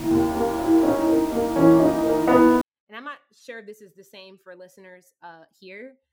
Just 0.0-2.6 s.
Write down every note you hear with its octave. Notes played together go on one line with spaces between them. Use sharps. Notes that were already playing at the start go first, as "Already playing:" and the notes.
Already playing: D#3 A#3 E4
D#2
A#3
E4
C#4 D#4
A#4
A#3
E3 C#4
D#4
A#4
B3 E4